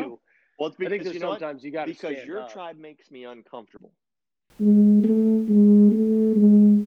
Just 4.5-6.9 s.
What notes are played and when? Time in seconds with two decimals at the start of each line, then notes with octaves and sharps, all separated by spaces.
4.60 G#3
5.03 A3
5.48 G#3
5.92 A3
6.36 G#3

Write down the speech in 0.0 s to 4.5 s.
you. well it's because you know what? sometimes you got because your up. tribe makes me uncomfortable.